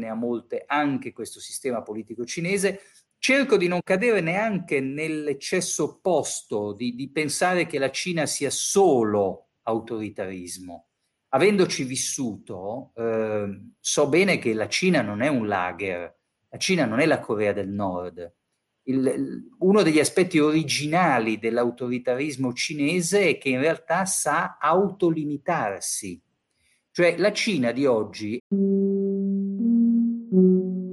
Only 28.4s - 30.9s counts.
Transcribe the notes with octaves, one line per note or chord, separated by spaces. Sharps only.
G3
A#3
F#3